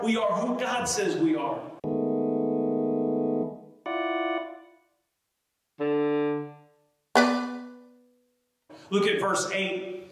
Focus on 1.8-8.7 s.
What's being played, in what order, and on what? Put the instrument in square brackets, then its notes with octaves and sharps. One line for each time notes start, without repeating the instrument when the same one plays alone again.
[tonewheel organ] D#3 G#3 A3 B3
E4 F4 D5 F#5
[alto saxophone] D3
[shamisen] B3 B4 D5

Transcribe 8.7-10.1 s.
Look at verse 8.